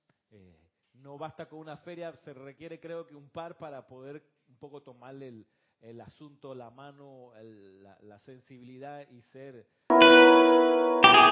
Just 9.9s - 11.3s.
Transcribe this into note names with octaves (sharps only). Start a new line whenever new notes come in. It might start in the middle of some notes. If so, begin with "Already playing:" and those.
Already playing: B3 E4 A#4 C#5
B4
G4
G#4